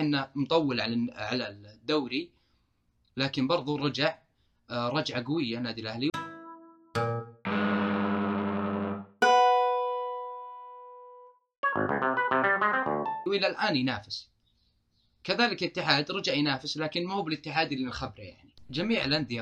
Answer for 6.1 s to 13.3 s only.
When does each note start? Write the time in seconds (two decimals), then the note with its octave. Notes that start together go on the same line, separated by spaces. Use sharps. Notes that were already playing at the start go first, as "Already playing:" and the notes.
6.14 E4
6.95 A#2
7.47 G2 G#3
9.22 B4 F#5
11.63 C#5
11.76 G#1
11.89 C#2
12.02 C3
12.17 B4
12.31 C3
12.44 G3
12.61 G#3
12.73 C4
12.86 D2
13.06 A5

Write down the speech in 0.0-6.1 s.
إنه مطول على على الدوري لكن برضو رجع آه، رجعة قوية نادي الأهلي